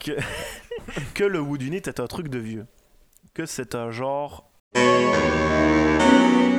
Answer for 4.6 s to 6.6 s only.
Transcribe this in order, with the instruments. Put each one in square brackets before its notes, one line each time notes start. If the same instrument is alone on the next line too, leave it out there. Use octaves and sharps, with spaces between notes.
[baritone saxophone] B2 [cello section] E3 G#3 C#5
[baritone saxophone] D#2
[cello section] D#4 E4
[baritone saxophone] F#3 [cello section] B3 C#4 G4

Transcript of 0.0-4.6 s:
que le Woodunit est un truc de vieux. Que c'est un genre